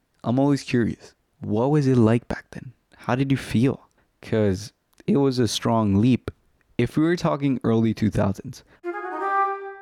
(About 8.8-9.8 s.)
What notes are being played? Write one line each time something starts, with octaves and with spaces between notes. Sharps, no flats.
F4
G#4
F#4
D#4
G4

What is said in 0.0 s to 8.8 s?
I'm always curious. What was it like back then? How did you feel? Because it was a strong leap. If we were talking early 2000s,